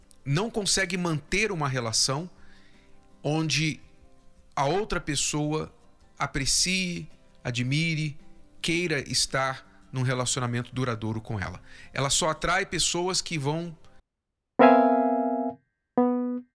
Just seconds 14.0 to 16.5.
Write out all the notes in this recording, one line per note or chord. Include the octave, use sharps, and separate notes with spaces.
B3 C4 A#4 E5 F5 G#5
B3